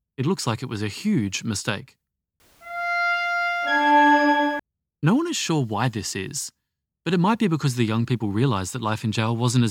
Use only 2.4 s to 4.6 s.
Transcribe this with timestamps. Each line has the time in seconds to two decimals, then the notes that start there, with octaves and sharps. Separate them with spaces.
2.64 F5
3.68 D4 G#6